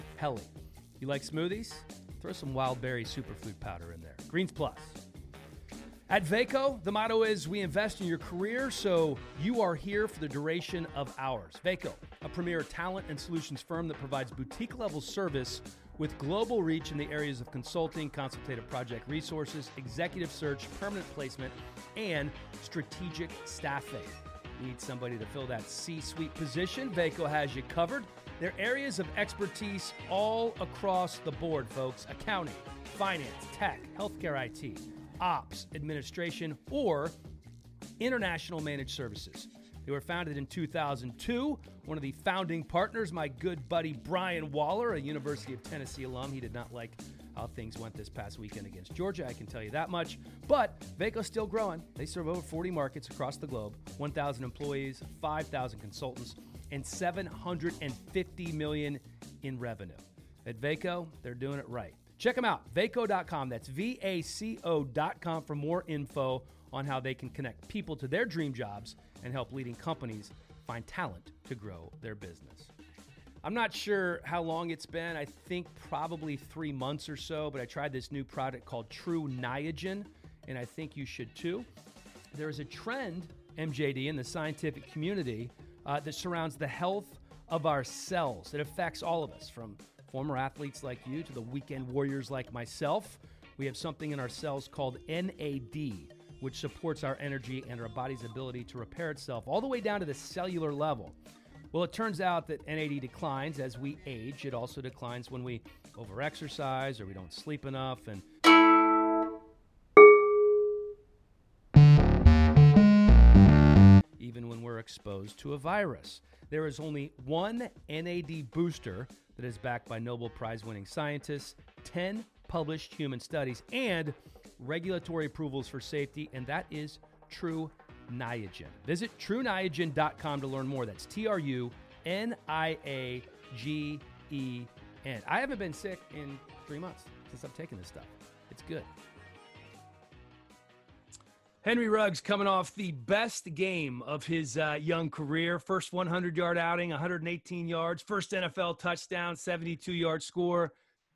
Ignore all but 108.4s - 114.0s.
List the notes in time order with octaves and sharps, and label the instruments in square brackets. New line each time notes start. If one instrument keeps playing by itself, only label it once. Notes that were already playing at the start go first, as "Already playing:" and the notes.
[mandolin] A3 E4
[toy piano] G#4
[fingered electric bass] D3
D1
D#2
D3
G#3
A#1
G2
D2
G2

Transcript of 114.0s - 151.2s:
even when we're exposed to a virus. There is only one NAD booster that is backed by Nobel Prize winning scientists, 10 published human studies, and regulatory approvals for safety, and that is Tru Niagen. Visit truniagen.com to learn more. That's T R U N I A G E N. I haven't been sick in three months since I've taken this stuff. It's good. Henry Ruggs coming off the best game of his uh, young career. First 100 yard outing, 118 yards, first NFL touchdown, 72 yard score.